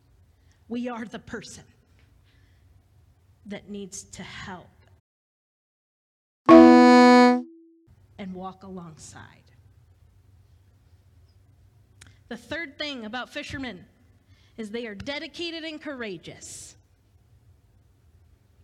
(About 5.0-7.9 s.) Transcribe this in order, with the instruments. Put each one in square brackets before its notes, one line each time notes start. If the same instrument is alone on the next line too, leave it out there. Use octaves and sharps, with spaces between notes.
[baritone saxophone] B3 [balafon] E4 E5